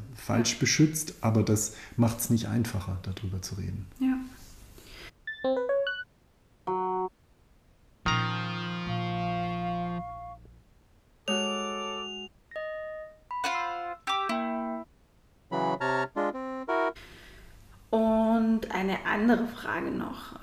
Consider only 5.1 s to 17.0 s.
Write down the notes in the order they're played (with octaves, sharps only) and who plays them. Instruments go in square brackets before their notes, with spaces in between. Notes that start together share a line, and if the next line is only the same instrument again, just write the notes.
[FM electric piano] A6
C4
B4
C#5
F#6
[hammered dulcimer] F#3
[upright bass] A#2 C#4 [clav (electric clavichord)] D#3 A#5 [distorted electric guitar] F3
[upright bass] A#1 [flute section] F5 C#6
[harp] G#3 F#4 [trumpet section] A4 D6 [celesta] C#5 [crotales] F7
[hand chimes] D#5 A#6
B5
[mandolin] F4 C5 F#5
[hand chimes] E6
[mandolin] G4 D6 [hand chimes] E6
[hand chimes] A#3 G5 [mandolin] E4
[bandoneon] C#3 E3 F#3 B5
C3 C#5 A5 A#5 F6
G#3 D4 F4
C4
E4 F#4 A#4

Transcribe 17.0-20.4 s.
Und eine andere Frage noch.